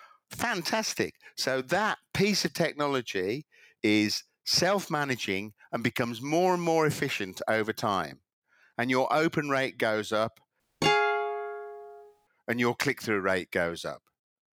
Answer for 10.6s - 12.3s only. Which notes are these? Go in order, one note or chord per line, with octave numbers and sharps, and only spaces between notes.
G#4 F5 C#6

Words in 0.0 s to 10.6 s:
Fantastic. So that piece of technology is self managing and becomes more and more efficient over time. And your open rate goes up